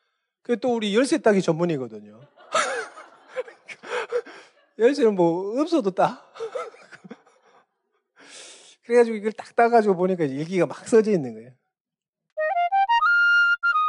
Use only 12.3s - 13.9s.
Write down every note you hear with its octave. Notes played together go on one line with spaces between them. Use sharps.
D#5
G5
F5
G5
A#5
D#6
F6
F6
D#6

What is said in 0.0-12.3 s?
그게 또 우리 열쇠 따기 전문이거든요. 열쇠는 뭐, 없어도 따. 그래가지고 이걸 딱 따가지고 보니까 일기가 막 써져 있는 거예요.